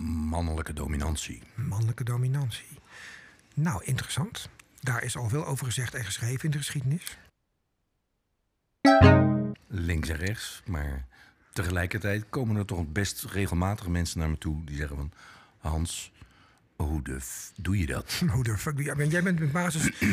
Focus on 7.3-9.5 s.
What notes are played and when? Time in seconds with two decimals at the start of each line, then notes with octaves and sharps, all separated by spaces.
8.85 C#4 E5 G5
9.01 F#2 C3 G#3 D#4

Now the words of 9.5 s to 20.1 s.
links en rechts. Maar tegelijkertijd komen er toch best regelmatig mensen naar me toe die zeggen van... Hans, hoe de f doe je dat? Hoe de fuck doe je- Ja, Jij bent op basis